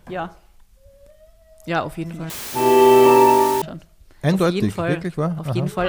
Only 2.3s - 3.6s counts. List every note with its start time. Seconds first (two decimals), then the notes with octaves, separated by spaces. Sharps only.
2.55 B2 E4 G4 A5
3.05 D4 A#5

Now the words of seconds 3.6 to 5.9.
schon. Eindeutig, auf jeden Fall. wirklich wahr? Auf Aha. jeden Fall.